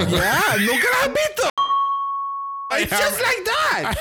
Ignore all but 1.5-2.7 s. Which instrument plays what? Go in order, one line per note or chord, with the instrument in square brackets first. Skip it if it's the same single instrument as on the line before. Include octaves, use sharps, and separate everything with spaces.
[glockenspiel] C#6